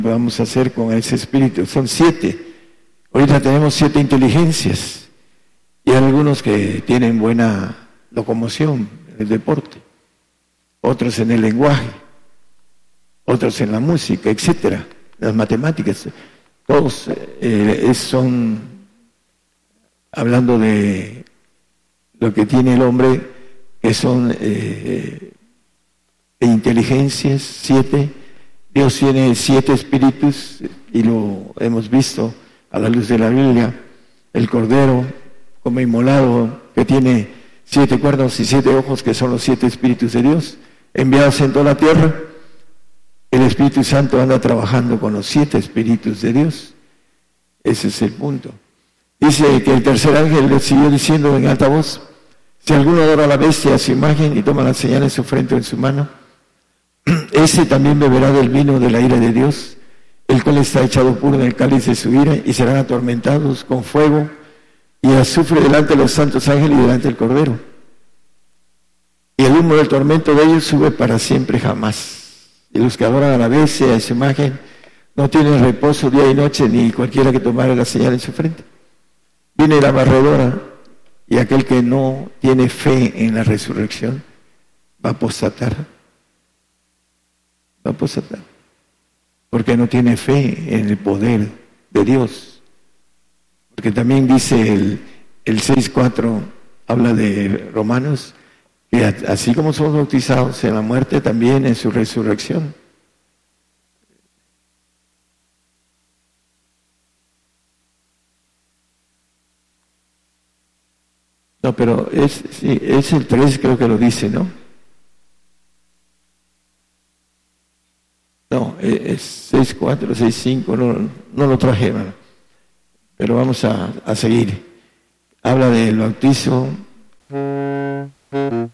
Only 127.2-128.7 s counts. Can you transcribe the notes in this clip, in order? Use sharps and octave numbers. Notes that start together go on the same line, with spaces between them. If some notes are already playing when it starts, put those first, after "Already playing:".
C#3
C#3
A#2